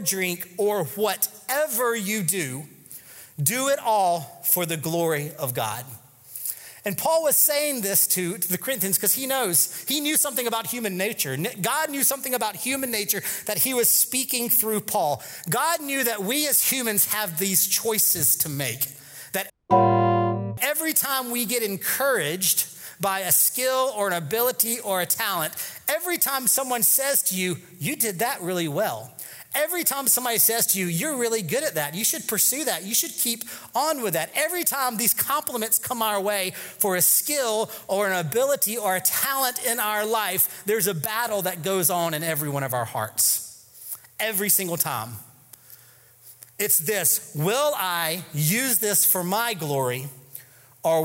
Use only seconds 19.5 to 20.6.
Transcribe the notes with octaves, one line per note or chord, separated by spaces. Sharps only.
A2 G3 A#3 F4 C#5 F#5 B5